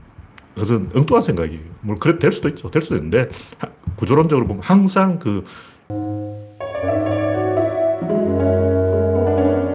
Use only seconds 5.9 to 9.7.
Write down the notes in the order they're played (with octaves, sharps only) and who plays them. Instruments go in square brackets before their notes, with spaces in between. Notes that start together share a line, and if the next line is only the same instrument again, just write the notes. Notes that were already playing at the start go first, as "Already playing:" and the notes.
Already playing: [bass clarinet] G#2
[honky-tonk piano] C#5
D5
[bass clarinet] F#2
[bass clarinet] G#2 [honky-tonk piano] E5
[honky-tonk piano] C#5
D5
F#4
E4
F#3
G#3
[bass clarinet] F#2
[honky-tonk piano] C#4
G#3
B3
D4
C#4